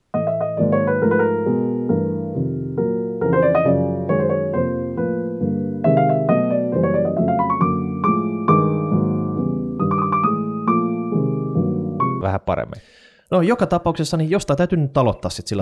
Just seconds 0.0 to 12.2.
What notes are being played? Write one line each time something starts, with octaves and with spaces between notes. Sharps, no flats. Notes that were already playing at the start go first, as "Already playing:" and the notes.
A2 E3 A3 D#5
E5
D#5
G#2 D#3 F#3 A#3 D5
C#5
B4
G#2 F3 A3 A#4
B4
A#4
B2 G#3
G2 E3 A3 A#4
F2 C3 D#3
A#2 F#3 A#3 A#4
F2 C#3 E3 A#4
C5
D5
D#5
F#2 C#3 F3 D5
F#2 D#3 G#3 C#5
C5
C#5
F2 C3 F3 A#3 C5
A2 F3 A#3 B4
G2 D3 G3 A#3
C3 D#3 G#3 E5
F5
E5
B2 F#3 A3 D#5
D5
F#2 C#3 E3 G3 A#3 C5
C#5
D5
D#5
F2 C#3 F#3 A3 E5
F5
B5
C#6
F#2 D3 F#3 A#3 D6
A2 F3 G#3 D6
G2 D#3 G#3 D6
G#2 D#3 F#3 A#3
E2 C#3 E3 G3
G2 D#3 G3 D#6
D6
D#6
D6
D6
A2 E3 G#3 D#6
A#2 F3 A3 D6
C3 D#3 G#3
G2 D#3 F#3 A#3
C3 F3 G#3 C#6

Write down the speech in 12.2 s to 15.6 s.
vähän paremmin? No joka tapauksessa niin jostain täytyy nyt aloittaa sit sillä